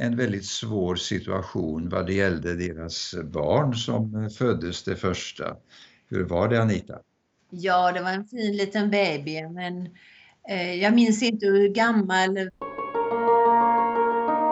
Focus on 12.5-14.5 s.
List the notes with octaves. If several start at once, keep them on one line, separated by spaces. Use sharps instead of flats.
C#5
C#5
A#4
A#3
A#3
A#3
C#5
C#5
A#4
A#4
D#4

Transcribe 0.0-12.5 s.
en väldigt svår situation vad det gällde deras barn som föddes det första. Hur var det Anita? Ja, det var en fin liten baby men jag minns inte hur gammal